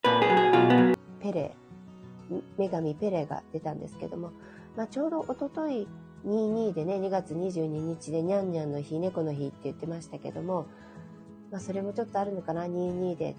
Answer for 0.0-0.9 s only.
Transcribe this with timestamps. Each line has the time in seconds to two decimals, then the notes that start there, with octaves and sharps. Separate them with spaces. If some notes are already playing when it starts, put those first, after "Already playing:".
0.04 A#2 B4
0.22 G#4
0.30 F#3
0.37 G#4
0.53 B2 F4
0.70 B3
0.78 F#3